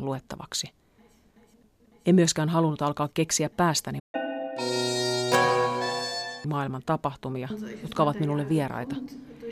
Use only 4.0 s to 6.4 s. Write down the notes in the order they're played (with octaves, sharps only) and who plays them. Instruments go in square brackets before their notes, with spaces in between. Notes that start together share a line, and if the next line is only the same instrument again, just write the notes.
[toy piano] C#4 C5 E5
[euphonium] B2 [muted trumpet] A#4 [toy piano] A#5
[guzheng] B3 C#5 G5 [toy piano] F5
[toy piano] F5 [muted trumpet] A5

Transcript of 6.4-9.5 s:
maailman tapahtumia, jotka ovat minulle vieraita.